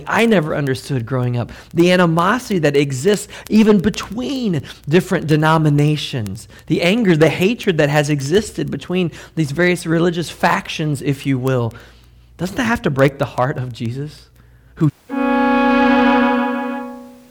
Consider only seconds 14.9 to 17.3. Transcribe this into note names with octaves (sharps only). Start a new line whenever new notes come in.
B3 C#4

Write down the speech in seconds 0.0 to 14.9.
I never understood growing up, the animosity that exists even between different denominations, the anger, the hatred that has existed between these various religious factions, if you will. Doesn't that have to break the heart of Jesus, who